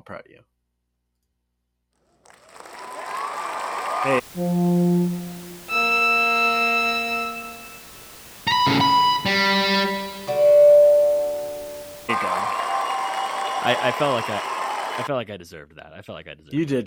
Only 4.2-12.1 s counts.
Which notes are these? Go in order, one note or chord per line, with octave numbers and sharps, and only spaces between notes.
F3
A#3 E6
A#5 B5
A2 C#3
B5
G3
D3 D4 F#4